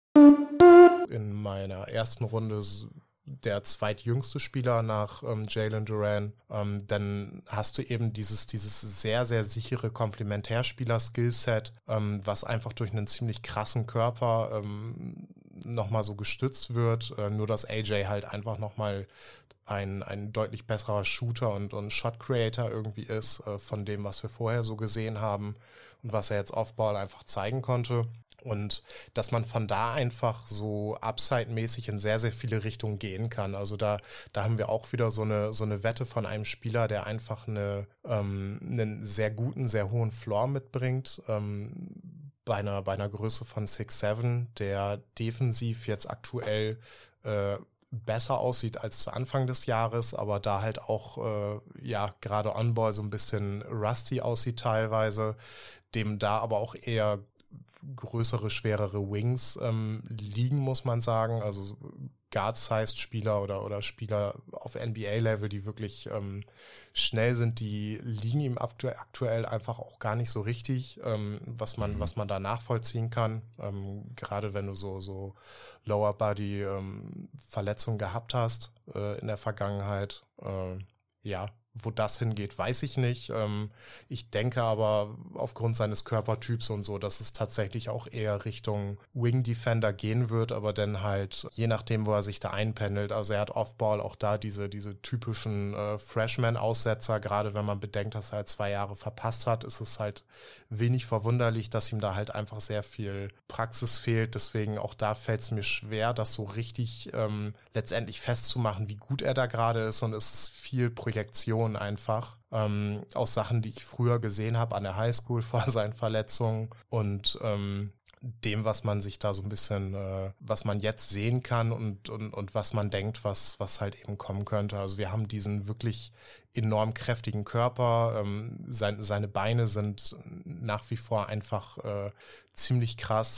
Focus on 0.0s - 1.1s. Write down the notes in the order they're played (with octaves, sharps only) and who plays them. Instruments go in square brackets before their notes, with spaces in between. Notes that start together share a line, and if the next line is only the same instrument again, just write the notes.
[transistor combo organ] D4
F4